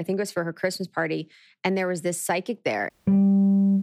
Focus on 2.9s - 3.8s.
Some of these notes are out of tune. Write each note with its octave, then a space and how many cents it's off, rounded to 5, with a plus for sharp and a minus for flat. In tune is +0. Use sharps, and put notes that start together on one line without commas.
G3 +5